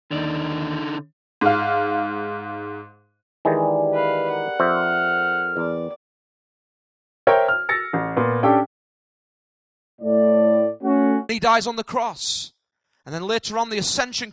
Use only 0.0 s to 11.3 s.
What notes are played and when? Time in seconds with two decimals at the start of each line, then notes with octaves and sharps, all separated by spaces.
0.11 D#2 D3 D#4 D5
1.41 G#2 F5
3.45 D#3 E3 G#3 D4 G4 G#4
3.94 B4 F5
4.31 A#4 F#5
4.60 F2 C5 E5 F6
5.57 E2 D5
7.27 A#4 C5 C#5 E5 G5
7.48 F6
7.69 E6 A6 A#6 C#7
7.93 A1
8.17 A#2 B3
8.43 C#4 D4 G4 A4 G5
10.01 A2 D5
10.82 A3 C#4 F#4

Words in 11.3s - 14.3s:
he dies on the cross. And then later on the ascension